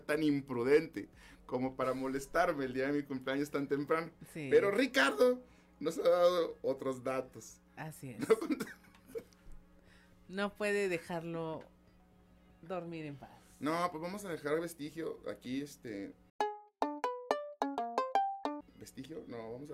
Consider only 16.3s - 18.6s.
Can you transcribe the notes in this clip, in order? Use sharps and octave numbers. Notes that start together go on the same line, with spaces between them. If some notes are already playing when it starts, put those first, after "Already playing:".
G#4
D4
B4
D5
C#4
A#3
C5
G5
D4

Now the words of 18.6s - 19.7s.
vestigio, no, vamos a